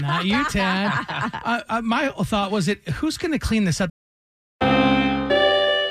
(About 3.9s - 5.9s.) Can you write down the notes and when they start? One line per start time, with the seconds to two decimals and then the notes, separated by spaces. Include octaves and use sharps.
4.61 C#2 C4
5.30 G4 D5